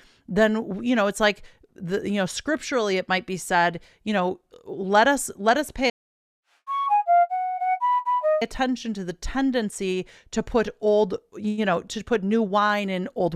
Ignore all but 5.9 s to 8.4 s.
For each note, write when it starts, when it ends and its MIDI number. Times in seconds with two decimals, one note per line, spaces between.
6.68 6.89 85
6.89 7.00 80
7.07 7.23 77
7.30 7.57 78
7.60 7.74 78
7.81 7.98 83
8.06 8.21 83
8.22 8.36 75